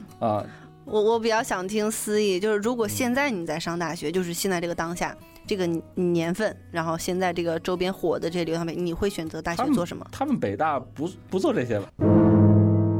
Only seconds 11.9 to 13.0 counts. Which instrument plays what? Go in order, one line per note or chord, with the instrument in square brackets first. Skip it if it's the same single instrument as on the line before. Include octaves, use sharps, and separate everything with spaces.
[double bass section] G#2 [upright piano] E3 A3 D#4